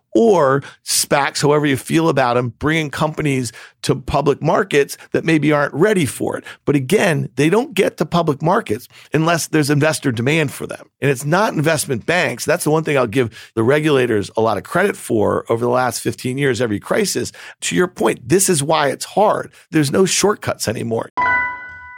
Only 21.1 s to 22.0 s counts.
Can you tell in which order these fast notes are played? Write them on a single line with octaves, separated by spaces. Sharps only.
B5 B6 F#6